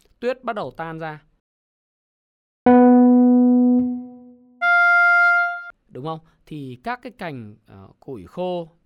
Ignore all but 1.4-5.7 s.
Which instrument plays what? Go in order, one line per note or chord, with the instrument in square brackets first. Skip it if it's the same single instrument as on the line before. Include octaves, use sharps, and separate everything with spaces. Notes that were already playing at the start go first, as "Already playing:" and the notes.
[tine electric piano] B3
[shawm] F5